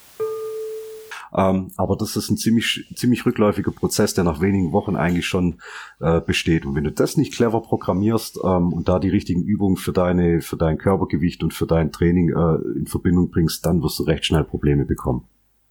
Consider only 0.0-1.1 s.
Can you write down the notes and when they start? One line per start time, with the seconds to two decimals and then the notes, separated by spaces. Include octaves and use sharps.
0.20 A4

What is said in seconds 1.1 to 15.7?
ähm, aber das ist ein ziemlich, ziemlich rückläufiger Prozess, der nach wenigen Wochen eigentlich schon äh, besteht. Und wenn du das nicht clever programmierst ähm, und da die richtigen Übungen für deine, für dein Körpergewicht und für dein Training äh, in Verbindung bringst, dann wirst du recht schnell Probleme bekommen.